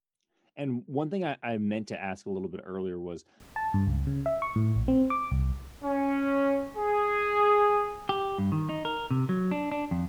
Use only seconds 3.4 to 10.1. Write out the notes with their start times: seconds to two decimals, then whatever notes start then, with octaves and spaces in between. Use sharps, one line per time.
3.56 A5
3.74 G2
3.87 C#2
4.07 C#3
4.26 E5
4.42 C#6
4.56 A2
4.76 A#1
4.88 C4
5.10 D6
5.31 C2
5.84 C#4
6.77 G#4
8.09 G4
8.38 G2
8.52 D#3
8.69 D#4
8.85 A#4
9.11 C3
9.29 F#3
9.51 D4
9.72 D4
9.91 F2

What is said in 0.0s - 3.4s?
And one thing I, I, meant to ask a little bit earlier was